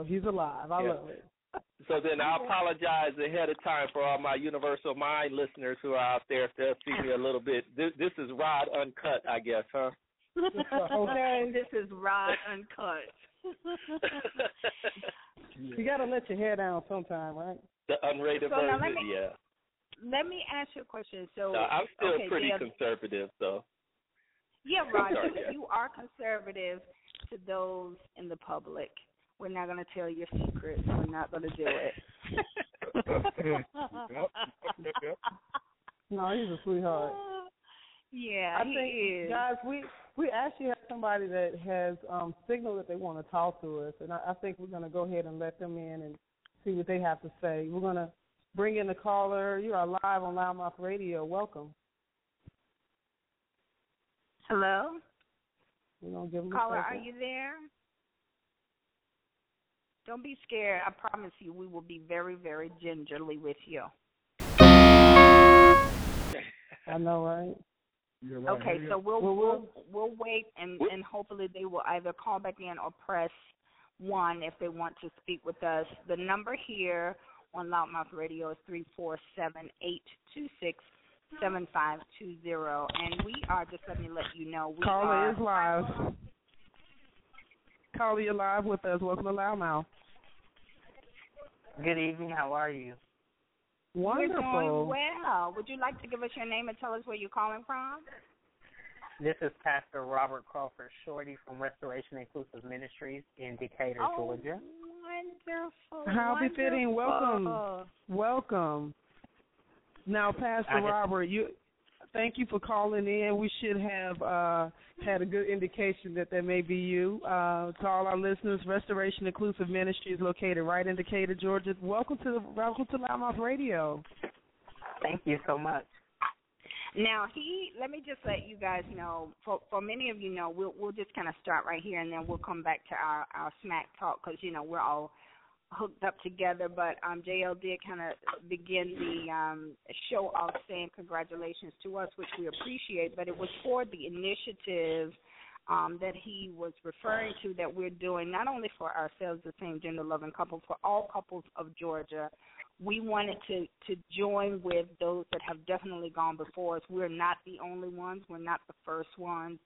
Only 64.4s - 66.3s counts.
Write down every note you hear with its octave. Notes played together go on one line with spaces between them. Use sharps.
C#2 F#3 C4 F4 D#5
C#5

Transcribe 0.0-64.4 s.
He's alive. I Yeah. love it. So then I apologize ahead of time for all my Universal Mind listeners who are out there if they'll see me a little bit. This this is Rod Uncut, I guess, huh? Okay. this is Rod Uncut. You gotta let your hair down sometime, right? the unrated So now let version, me- yeah. Let me ask you a question. So No, I'm still okay, pretty Deb, conservative, so Yeah, Rod, Sorry, but yeah. you are conservative to those in the public. We're not going to tell your secrets. We're not going to do it. Yep. Yep. No, he's a sweetheart. Yeah, I he think, is. guys, we we actually have somebody that has um, signaled that they want to talk to us, and I, I think we're going to go ahead and let them in and see what they have to say. We're going to bring in the caller. You are live on Loudmouth Radio. Welcome. Hello, to give them caller, are you there? Don't be scared. I promise you, we will be very, very gingerly with you.